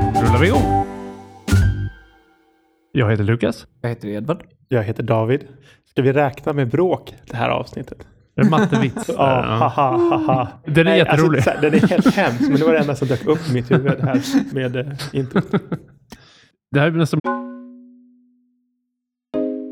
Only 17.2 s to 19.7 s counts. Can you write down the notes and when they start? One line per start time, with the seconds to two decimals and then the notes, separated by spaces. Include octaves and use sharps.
17.24 B3 F#4 C#5 G#5 C6 F#6
19.34 C4 D#4 G#4 C5 D#5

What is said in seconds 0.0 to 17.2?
rullar vi igång. Jag heter Lukas. Jag heter Edvard. Jag heter David. Ska vi räkna med bråk det här avsnittet? Är mattevits. Ja, haha, haha. Den är Nej, jätterolig. Alltså, så här, den är helt hemsk, men det var det enda som dök upp i mitt huvud här med eh, introt. Det här har nästan